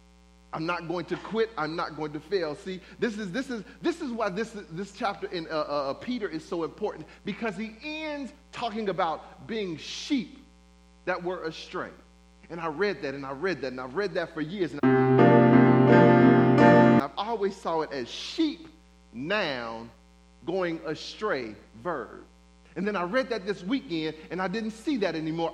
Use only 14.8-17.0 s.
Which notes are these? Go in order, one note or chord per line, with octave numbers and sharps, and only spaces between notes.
C3
F3 A#3 D4
C3
F3 A#3 D4
C3
F3 A#3 D4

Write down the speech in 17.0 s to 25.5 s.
I've always saw it as sheep, noun, going astray, verb. And then I read that this weekend and I didn't see that anymore.